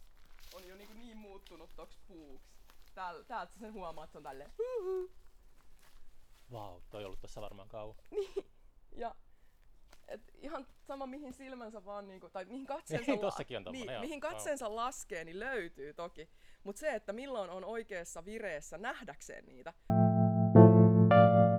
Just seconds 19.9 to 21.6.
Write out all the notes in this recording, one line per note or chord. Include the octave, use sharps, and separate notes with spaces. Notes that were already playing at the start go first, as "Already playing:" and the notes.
Already playing: A2 F3 A3 E5 G5
A2 F3 A3
D5 F5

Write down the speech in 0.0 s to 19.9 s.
on jo niinku niin muuttunut toks puuks. Täl, täältä sen huomaat, että se on tälleen. Vau, wow, toi on ollut tässä varmaan kauan. Ja et ihan sama mihin silmänsä vaan niinku, tai mihin katseensa, Niin, tossakin on tommonen, niin, mihin katseensa laskee, niin löytyy toki. Mutta se, että milloin on oikeassa vireessä nähdäkseen niitä.